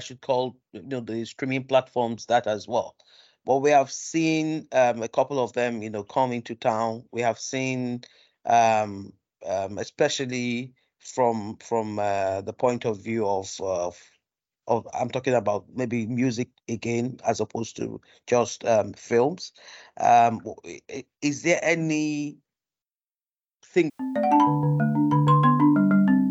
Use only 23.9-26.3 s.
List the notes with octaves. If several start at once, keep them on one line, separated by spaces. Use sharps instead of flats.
C4
A3 D5
F#5
D4 A5
B5
D3
D3
A3
D4
D3 B5
D3 C6
B3 C6
D4 B5
G3
G3
C4